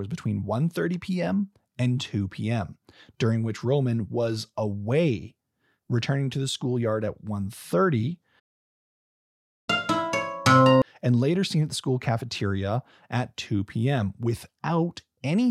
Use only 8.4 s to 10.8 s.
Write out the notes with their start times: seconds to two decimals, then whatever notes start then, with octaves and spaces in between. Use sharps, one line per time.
9.69 F5
9.89 E4
10.13 C#5
10.46 C3
10.66 A#5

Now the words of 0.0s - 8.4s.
between 1:30 p.m. and 2 p.m., during which Roman was away returning to the schoolyard at 1:30